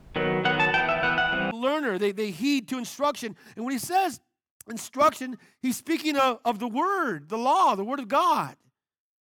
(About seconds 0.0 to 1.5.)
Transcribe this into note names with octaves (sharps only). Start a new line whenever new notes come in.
D#3 F#3 B3
D#3 F#3 B3 F#5
A5
E3 B3 G5
E5
E3 B3 F#5
F#5
E3 G3 C4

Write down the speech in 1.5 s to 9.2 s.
learner. They, they heed to instruction. And when he says instruction, he's speaking of, of the word, the law, the word of God,